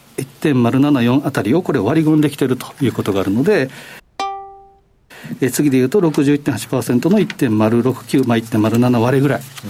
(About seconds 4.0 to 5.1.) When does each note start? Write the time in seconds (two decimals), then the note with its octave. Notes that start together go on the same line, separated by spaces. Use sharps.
4.20 G4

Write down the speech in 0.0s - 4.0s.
1.074あたりをこれ割り込んできているということがあるので、